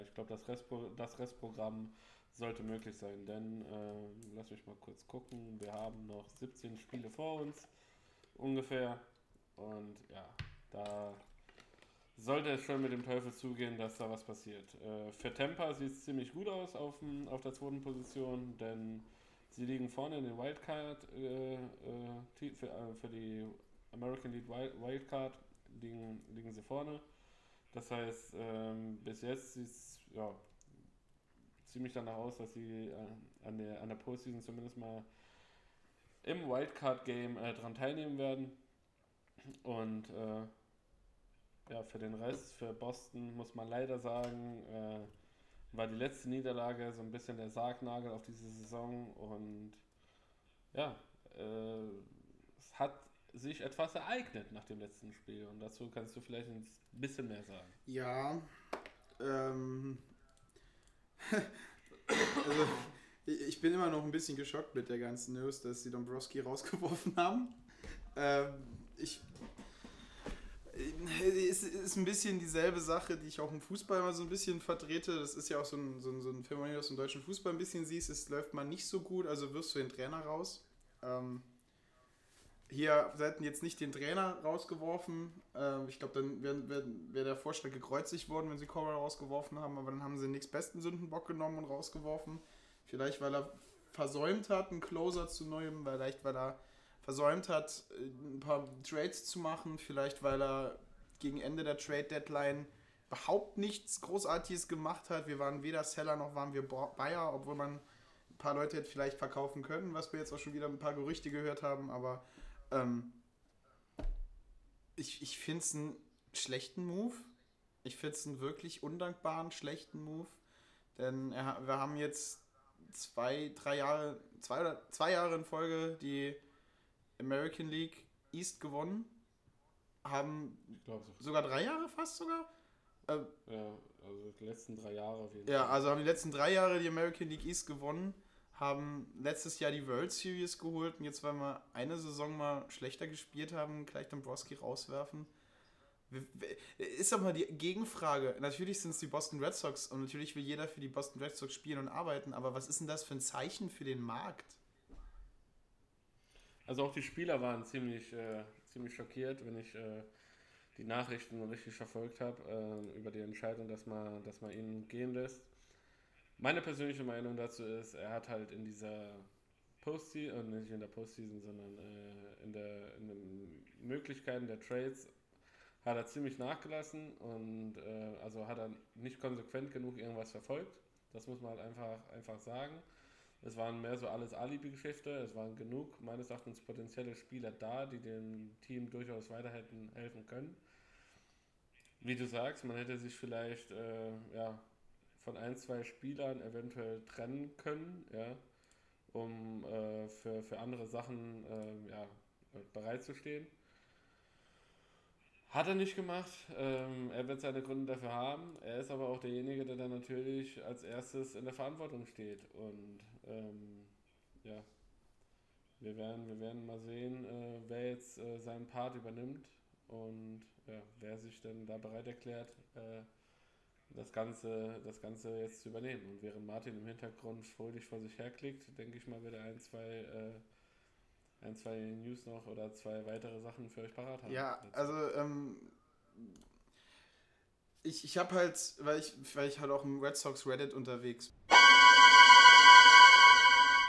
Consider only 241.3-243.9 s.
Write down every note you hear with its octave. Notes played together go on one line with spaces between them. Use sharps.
B5 C#6 F#6 G6